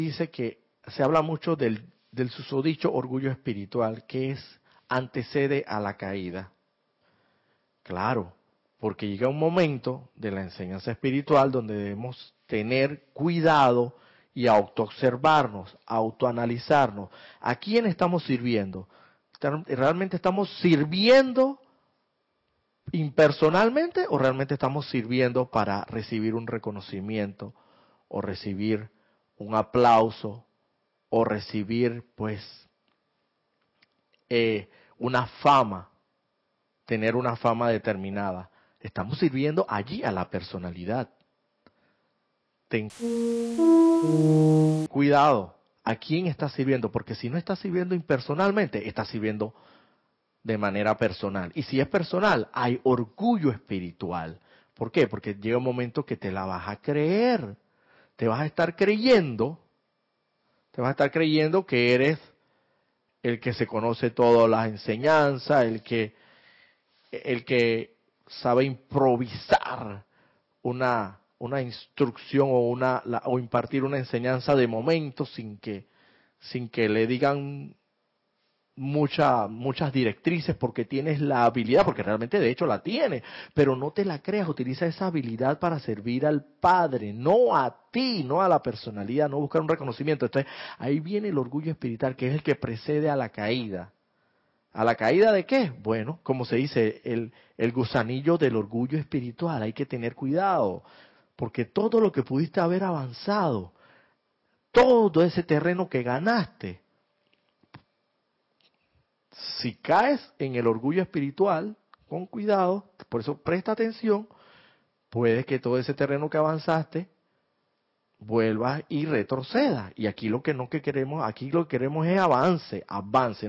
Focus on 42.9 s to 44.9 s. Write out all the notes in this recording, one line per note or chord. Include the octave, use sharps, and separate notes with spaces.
A#3
E4
D#3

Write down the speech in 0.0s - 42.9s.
dice que se habla mucho del, del susodicho orgullo espiritual que es antecede a la caída. Claro, porque llega un momento de la enseñanza espiritual donde debemos tener cuidado y autoobservarnos, autoanalizarnos. ¿A quién estamos sirviendo? ¿Realmente estamos sirviendo impersonalmente o realmente estamos sirviendo para recibir un reconocimiento o recibir un aplauso o recibir pues eh, una fama, tener una fama determinada? Estamos sirviendo allí a la personalidad. Ten